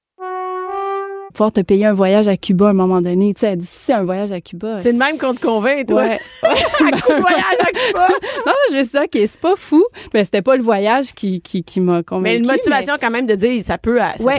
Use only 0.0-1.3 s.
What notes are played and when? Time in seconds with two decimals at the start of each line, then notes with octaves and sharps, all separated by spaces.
0.21 F#4
0.68 G4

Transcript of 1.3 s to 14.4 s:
pouvoir te payer un voyage à Cuba à un moment donné tu sais elle dit si c'est un voyage à Cuba C'est de même qu'on te convainc, toi. ouais Un coup de voyage à Cuba. non je me suis dit ok c'est pas fou mais c'était pas le voyage qui qui, qui m'a Mais convaincue une motivation quand même de dire, ça peut, ça Ouais.